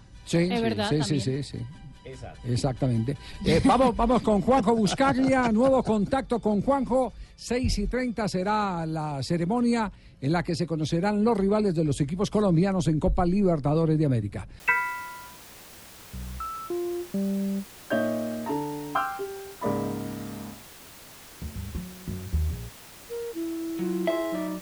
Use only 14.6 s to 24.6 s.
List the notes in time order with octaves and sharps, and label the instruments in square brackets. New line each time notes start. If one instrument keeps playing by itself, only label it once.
[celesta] B5 F6 G6 B6 C#7 E7
[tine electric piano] B1
E6
F4
G3
[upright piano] A#2 D#4 C#5 D#5 E5 G6
D3 A5 A#5
G5 C6 D6 E6 F6 G6
G4
C#2 G#2 A#3 D5 B5
[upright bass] D2
G2
F#3
F#2
D#2
A#1
[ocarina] A#4
E4
[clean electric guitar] F#3 [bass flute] F4
[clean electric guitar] G#4 C5 [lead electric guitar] E5
[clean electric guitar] F#3 D5 [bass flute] D#4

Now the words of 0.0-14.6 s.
Sí, Es sí, verdad, sí, sí, también. sí, Exactamente. Eh, vamos, vamos con Juanjo Buscaglia, nuevo contacto con Juanjo. 6 y 30 será la ceremonia en la que se conocerán los rivales de los equipos colombianos en Copa Libertadores de América.